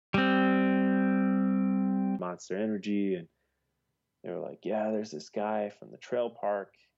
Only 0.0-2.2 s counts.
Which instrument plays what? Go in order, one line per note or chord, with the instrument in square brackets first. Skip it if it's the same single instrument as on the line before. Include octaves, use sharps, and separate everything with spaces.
[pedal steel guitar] G3 C4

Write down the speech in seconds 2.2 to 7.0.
Monster Energy, and they were like, yeah, there's this guy from the trail park,